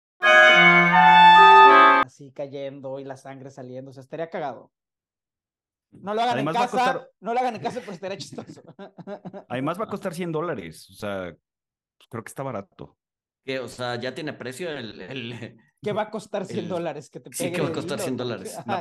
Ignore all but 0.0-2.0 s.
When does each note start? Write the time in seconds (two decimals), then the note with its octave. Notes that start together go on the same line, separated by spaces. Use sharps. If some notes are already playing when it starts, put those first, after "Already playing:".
0.23 F4 D#5 F#5 G#6
0.54 F3 C#7
0.95 F#5 A5
1.35 G4 D#6
1.68 C#4 E4 C5